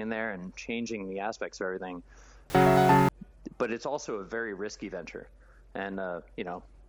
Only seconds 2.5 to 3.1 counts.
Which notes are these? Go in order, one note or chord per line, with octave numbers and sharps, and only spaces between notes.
C#3 F#3 F#5
E5
F#5
C#3 F#3 A5